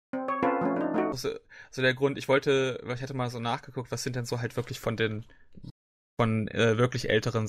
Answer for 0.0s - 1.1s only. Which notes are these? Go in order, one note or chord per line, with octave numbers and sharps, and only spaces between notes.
C4
C#5
C4 C#4 F4 A4 B4
F3 A3 C#4
D4 D#4
A3 D#4 F#4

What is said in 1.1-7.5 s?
auch so, so der Grund. Ich wollte, weil ich hatte mal so nachgeguckt, was sind denn so halt wirklich von den von äh, wirklich älteren